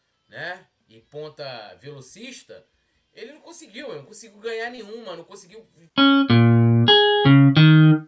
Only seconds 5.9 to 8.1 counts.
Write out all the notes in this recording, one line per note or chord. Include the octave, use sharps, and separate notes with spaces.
C#4
A#2
G#4
C#3
D#3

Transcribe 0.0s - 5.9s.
né? E ponta velocista. Ele não conseguiu, ele não conseguiu ganhar nenhuma, não conseguiu